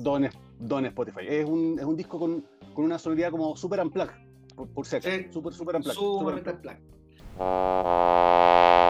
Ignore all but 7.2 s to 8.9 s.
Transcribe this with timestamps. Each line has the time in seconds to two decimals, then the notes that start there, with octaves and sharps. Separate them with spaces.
7.39 F#2
7.84 F2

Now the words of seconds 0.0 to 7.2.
Don, Don Spotify. Es un, es un disco con, con una sonoridad como super unplugged, por, por ser. Sí. Super, super unplugged. Sumamente super unplugged.